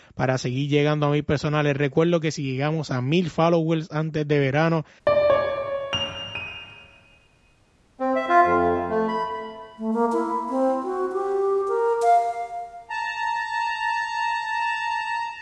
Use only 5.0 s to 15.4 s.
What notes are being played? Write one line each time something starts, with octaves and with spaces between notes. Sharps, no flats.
D5
C#5
F7
D#7
C4
E5
F4
F2
A3
B5
A3
A#3
E4
C4
F#4
G4
A#4
F5
A5 A#5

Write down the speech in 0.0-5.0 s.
para seguir llegando a mil personas. Les recuerdo que si llegamos a mil followers antes de verano,